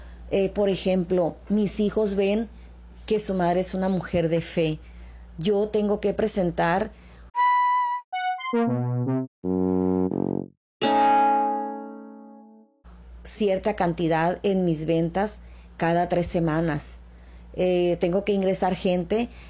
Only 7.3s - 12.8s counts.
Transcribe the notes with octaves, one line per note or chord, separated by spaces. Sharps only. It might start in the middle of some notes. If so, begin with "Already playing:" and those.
B5
F#5
C6
A#3
B2
C3
F#2
F#1
A3 C#4 D#4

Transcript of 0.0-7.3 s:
Eh, por ejemplo, mis hijos ven que su madre es una mujer de fe. Yo tengo que presentar